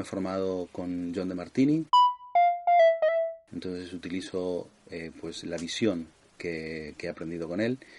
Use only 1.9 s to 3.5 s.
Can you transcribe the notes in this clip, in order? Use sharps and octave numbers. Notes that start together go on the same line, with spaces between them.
B5
F5
F5
E5
D#5
E5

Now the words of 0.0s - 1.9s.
he formado con John de Martini,